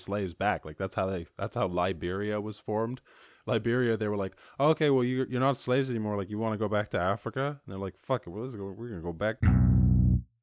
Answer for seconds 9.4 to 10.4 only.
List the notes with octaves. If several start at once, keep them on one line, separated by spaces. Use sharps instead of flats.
B1 F2 A2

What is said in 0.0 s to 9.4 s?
slaves back. Like that's how they that's how Liberia was formed. Liberia, they were like, okay, well, you you're not slaves anymore. Like you want to go back to Africa? And they're like, fuck it, well, let's go. We're gonna go back